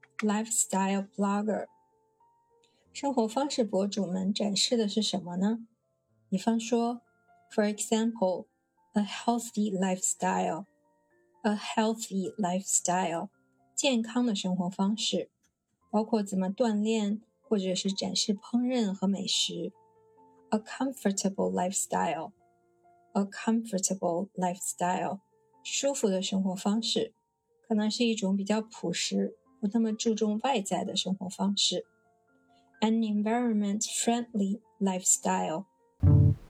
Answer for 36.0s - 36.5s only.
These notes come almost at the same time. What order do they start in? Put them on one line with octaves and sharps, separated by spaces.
F#2 D3 A2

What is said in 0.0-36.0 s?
，lifestyle blogger。生活方式博主们展示的是什么呢？比方说，for example，a healthy lifestyle，a healthy lifestyle，健康的生活方式。包括怎么锻炼，或者是展示烹饪和美食。A comfortable lifestyle, a comfortable lifestyle，舒服的生活方式，可能是一种比较朴实、不那么注重外在的生活方式。An environment-friendly lifestyle,